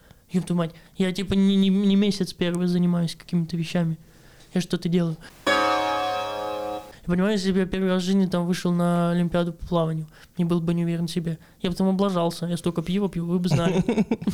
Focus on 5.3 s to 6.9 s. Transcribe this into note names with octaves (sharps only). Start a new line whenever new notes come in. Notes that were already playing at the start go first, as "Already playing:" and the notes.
G#2 C#5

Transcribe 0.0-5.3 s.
Твою мать, я типа не, не, не месяц первый занимаюсь какими-то вещами. Я что-то делаю.